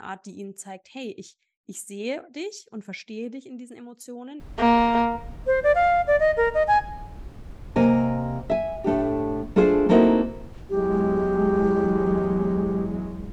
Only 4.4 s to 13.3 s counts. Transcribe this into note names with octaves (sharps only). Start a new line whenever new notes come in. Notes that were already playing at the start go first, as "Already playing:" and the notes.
A#3
C5
D5
F5
D5
D#5
A#4
D#5
G#5
C3 A#3 D#5 G#5
E5 G#5
A2 A3 D4 G4
A3 D4 F4 G#4 C5
A3 A#3 C4 D#4 E4 F#4
E2 F#3 G#3 G4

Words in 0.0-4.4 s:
Art, die ihnen zeigt, hey, ich, ich sehe dich und verstehe dich in diesen Emotionen,